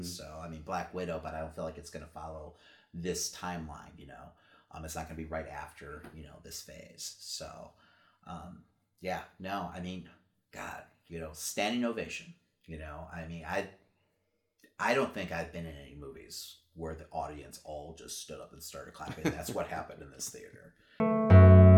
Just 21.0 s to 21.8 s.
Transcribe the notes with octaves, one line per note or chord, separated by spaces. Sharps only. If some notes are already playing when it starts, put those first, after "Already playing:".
Already playing: A3
F#2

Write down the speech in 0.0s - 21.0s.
Mhm. So I mean Black Widow, but I don't feel like it's gonna follow this timeline, you know. Um it's not gonna be right after, you know, this phase. So um yeah, no, I mean, God, you know, standing ovation. You know, I mean I I don't think I've been in any movies where the audience all just stood up and started clapping. That's what happened in this theater.